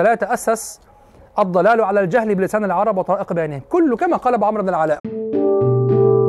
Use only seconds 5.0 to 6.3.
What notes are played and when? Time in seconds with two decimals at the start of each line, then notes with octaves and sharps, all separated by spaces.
5.05 A3
5.33 D4 G4
5.61 B2
5.89 A3 E4 G4